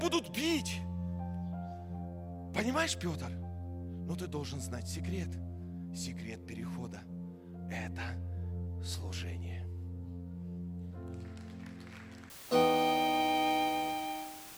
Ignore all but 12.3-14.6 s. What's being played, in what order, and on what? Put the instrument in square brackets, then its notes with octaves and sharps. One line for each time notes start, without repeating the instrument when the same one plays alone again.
[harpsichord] E2 B3 [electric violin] D#4 G5